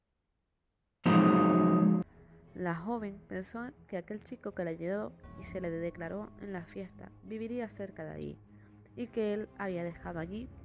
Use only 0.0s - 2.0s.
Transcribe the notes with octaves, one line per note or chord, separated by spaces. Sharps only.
F3 F#3 G#3 A#3 D#4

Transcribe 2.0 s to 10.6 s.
La joven pensó que aquel chico que la ayudó y se le declaró en la fiesta viviría cerca de allí y que él había dejado allí